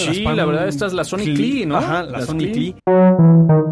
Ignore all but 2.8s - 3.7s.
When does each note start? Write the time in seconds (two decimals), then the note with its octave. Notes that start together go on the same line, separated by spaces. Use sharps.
2.87 F#3
3.19 E3
3.49 D#3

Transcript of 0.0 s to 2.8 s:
Sí, las Palm la verdad, esta es la Sony Clee, ¿no? Ajá, la Las Sony Clee.